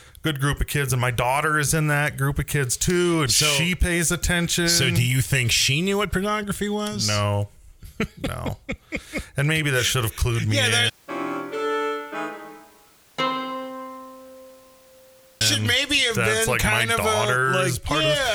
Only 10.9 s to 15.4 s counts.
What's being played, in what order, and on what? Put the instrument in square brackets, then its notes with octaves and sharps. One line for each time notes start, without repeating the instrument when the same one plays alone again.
[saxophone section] C3 F3 C#4 D4 E4
D4 A4
E3 G#3 A3 D#4
[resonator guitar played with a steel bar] C4 C5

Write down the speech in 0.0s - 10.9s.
good group of kids and my daughter is in that group of kids too and So- she pays attention So, do you think she knew what pornography was? no no and maybe that should have clued me Yeah, that in.